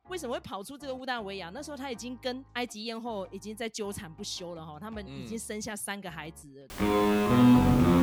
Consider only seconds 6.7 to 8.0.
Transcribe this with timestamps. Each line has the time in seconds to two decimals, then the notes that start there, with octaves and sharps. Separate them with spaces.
6.80 G#2
7.30 B2
7.56 F#1
7.80 F2